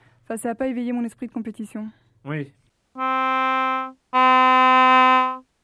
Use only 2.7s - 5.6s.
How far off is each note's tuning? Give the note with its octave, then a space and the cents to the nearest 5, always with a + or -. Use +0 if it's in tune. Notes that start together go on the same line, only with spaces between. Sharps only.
C4 +0
C4 -30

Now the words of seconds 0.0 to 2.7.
Enfin, ça va pas éveiller mon esprit de compétition. Oui.